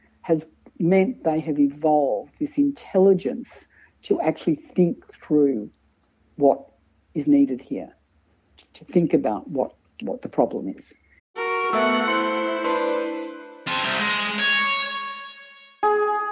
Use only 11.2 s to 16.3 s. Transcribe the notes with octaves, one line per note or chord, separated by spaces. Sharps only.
F#4 A#4
A3 B3 E5 F#5 E6
E4 C5 C6 C#7
D4 B4 C5 C6
C4 A5
C2
G#3
C#5
G#4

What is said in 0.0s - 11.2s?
has meant they have evolved this intelligence to actually think through what is needed here, to think about what, what the problem is.